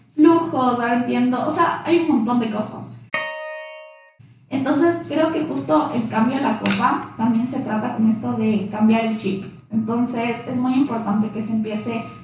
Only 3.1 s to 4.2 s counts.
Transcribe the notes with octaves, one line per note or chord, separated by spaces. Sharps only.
C#5 D#5 A#5